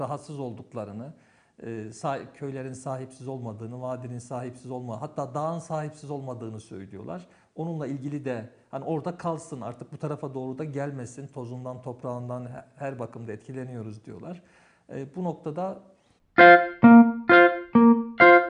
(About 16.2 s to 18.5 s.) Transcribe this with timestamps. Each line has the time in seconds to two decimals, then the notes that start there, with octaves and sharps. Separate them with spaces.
16.38 F4 C5 F5
16.84 A#3
17.29 F4 C5 F5
17.75 A#3
18.20 F4 C5 F5